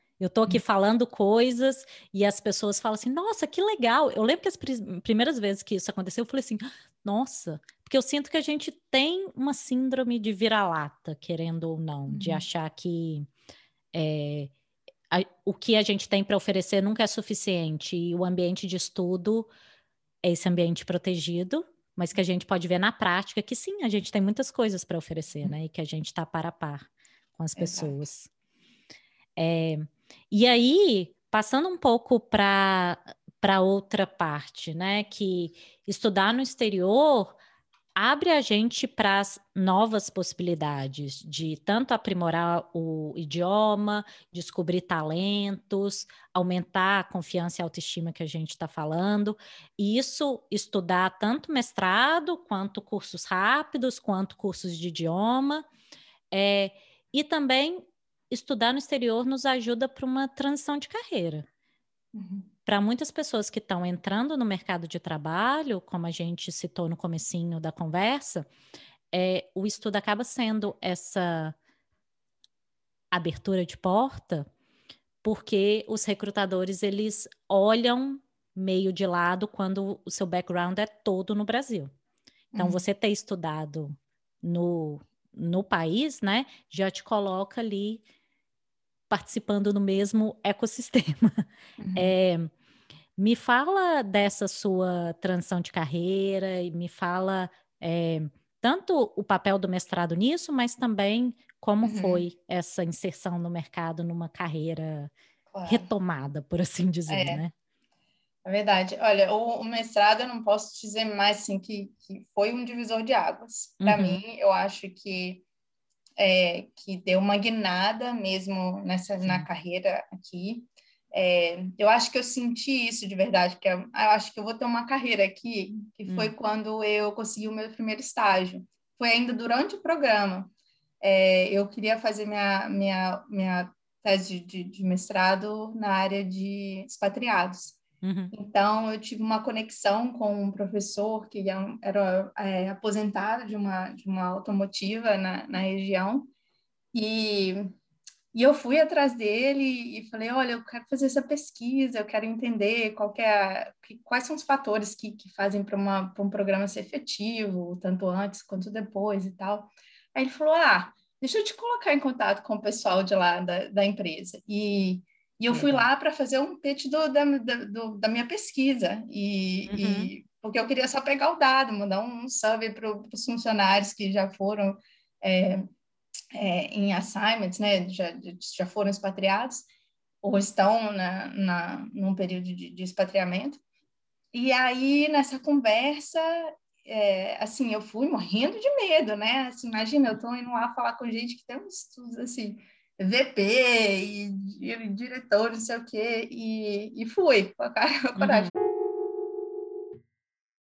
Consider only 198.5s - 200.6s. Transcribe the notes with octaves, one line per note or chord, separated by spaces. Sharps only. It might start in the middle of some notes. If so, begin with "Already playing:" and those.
F4 F#4 G#4 A4